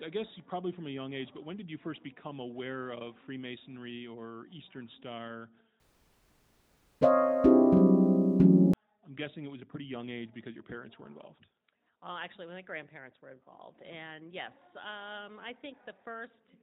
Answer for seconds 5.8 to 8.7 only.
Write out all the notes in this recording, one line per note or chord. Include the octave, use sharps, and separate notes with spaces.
C4 C5 C#5 D#5 F5
C4 D4 E4 F4 G4 G#4
F#3 G3
E3 F#3 A3 C#4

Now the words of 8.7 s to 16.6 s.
I'm guessing it was a pretty young age because your parents were involved. Well, actually, my grandparents were involved, and yes, um, I think the first